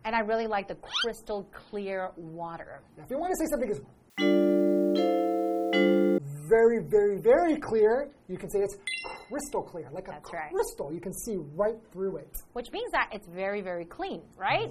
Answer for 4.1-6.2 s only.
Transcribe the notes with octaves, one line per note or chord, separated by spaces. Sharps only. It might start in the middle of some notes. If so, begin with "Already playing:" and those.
G3 D4 F4 A4 D5
E4 A4 C5 F5
G3 D4 F4 A4 C5